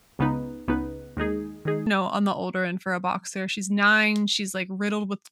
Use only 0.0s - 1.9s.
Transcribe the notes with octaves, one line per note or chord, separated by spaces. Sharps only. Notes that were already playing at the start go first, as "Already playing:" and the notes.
C#2 C#3 B3 D#4 B4
C#2 C#3 B3 D#4 B4
D#2 D#3 G#3 D#4 G#4
D#3 G#3 D#4 G#4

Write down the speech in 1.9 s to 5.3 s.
know on the older end for a boxer. She's 9 she's like riddled with